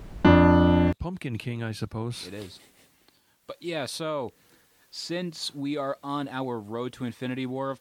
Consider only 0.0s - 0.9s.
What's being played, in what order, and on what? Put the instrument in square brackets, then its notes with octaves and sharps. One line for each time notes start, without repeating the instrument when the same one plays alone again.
[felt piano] F2 [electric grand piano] D4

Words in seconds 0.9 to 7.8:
Pumpkin King, I suppose. It is. But yeah, so since we are on our road to Infinity War, of